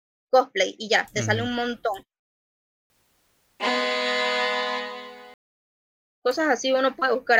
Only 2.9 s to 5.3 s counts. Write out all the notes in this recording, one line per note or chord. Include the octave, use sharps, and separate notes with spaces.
G#3 B3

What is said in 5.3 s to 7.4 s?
Cosas así uno puede buscar.